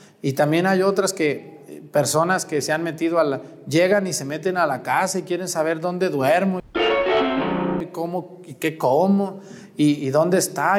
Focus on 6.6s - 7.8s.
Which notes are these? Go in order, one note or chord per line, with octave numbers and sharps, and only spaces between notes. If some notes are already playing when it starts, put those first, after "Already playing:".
F4 A4 A#4 F5
C#5
F#4 A4 E5
C4
D#3 F#3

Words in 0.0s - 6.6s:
Y también hay otras que, personas que se han metido a la, llegan y se meten a la casa y quieren saber dónde duermo